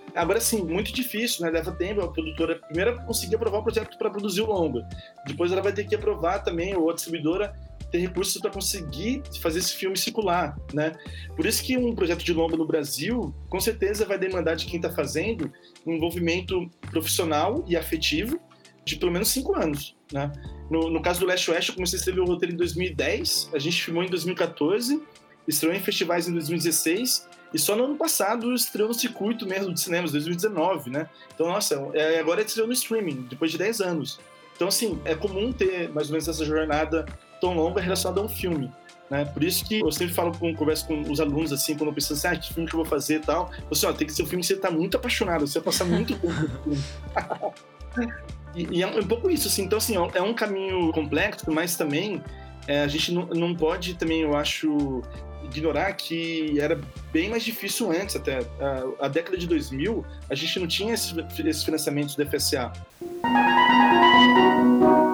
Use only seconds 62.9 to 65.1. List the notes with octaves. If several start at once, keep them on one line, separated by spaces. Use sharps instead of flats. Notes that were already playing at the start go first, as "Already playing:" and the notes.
F4
B3 A#5
G#5
F4 A#5
B5
B3 A#5
G#5
F4 A#5
B5
B3 B5
D#4 F#4 A#5
B3
D#4 F#4